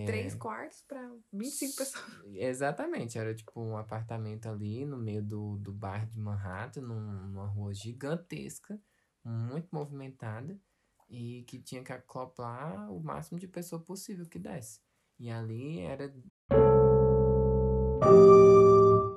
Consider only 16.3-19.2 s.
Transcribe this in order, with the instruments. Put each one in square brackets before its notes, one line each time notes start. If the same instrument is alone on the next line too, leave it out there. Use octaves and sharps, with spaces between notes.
[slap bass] C2 G#3 C4 [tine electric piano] A4 C#5
[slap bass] A2 F3 F#3 [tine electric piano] G4 D#5 [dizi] D6